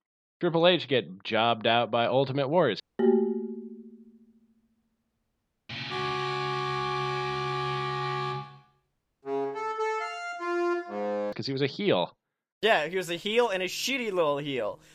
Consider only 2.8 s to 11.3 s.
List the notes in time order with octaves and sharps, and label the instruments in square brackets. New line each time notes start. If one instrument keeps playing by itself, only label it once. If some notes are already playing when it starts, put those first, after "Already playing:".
[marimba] A3 A#3 F#4 G4
[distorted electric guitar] A#2 C#3
[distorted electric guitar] C#2 [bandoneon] F#4 G#5 D6
[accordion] C#3
A4
A4
F5
F4
G#2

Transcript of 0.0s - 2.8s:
Triple H get jobbed out by Ultimate Warriors?